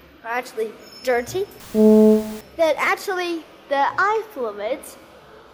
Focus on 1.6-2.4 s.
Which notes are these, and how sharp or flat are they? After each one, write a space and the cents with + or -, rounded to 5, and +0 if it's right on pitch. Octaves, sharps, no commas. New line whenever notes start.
A3 -35